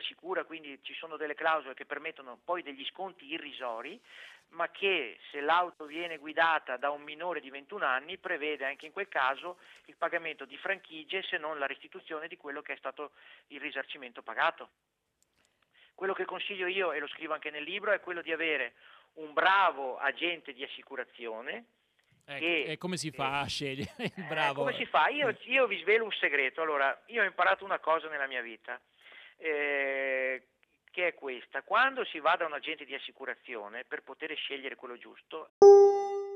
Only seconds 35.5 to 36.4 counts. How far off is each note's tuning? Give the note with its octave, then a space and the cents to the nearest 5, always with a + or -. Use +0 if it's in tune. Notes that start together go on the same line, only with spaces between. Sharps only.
G4 +35